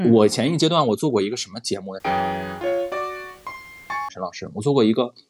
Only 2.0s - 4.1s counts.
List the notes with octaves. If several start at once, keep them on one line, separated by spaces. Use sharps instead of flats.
F#2 E3 G#4 G5 G#5 D7
F4 C#5
F#4 D5 D6
C6
G#5 C6 C#6 A6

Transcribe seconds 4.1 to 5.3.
沈老师，我做过一个